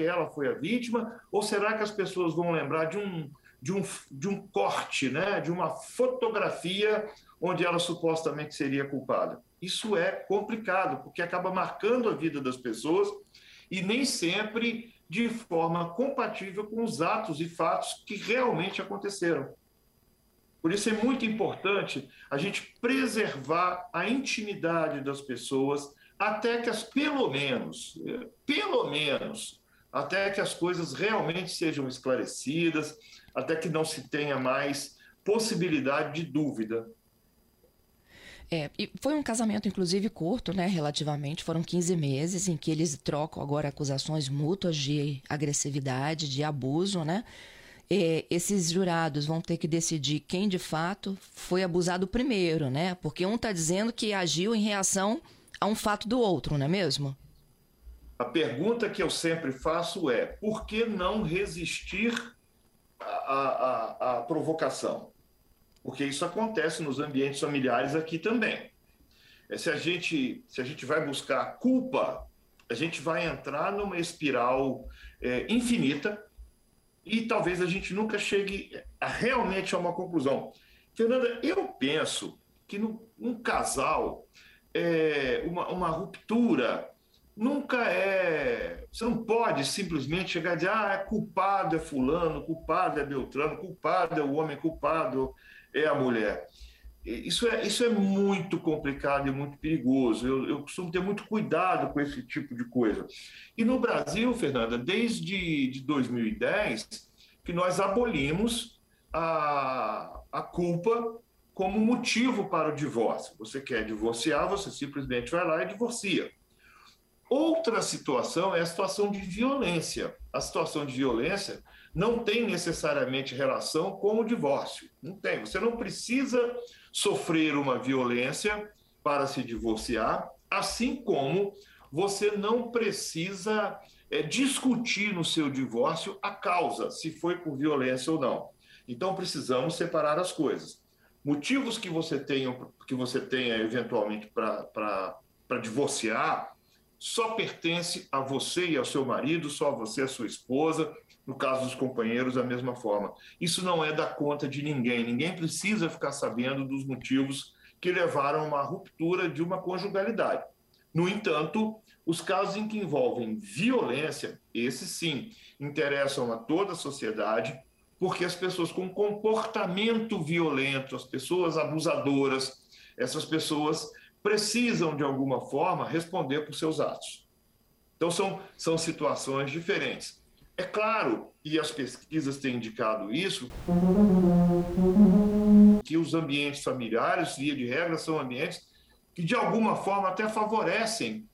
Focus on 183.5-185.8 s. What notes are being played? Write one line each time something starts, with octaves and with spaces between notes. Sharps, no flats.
F3
F#3
G#3
F#3
F3
F#3
G#3
F#3
G#3
G#3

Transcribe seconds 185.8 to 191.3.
que os ambientes familiares, via de regra, são ambientes que, de alguma forma, até favorecem